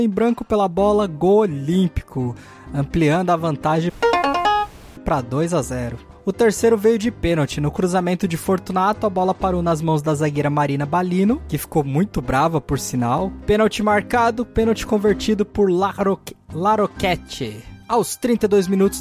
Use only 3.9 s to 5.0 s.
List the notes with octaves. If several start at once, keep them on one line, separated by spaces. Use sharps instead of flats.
A#4
F4
C#4
F4
G#4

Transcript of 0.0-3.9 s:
em branco pela bola, gol olímpico, ampliando a vantagem